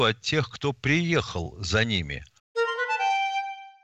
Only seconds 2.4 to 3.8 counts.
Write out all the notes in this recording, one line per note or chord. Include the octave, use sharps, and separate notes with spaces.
A#4
C6
B4
A5
G5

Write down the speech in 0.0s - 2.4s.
от тех, кто приехал за ними,